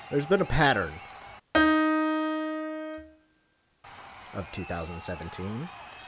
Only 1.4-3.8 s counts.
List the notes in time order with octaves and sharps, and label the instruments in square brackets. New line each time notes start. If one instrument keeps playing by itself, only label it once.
[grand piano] D#4 G6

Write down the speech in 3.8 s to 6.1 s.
of 2017.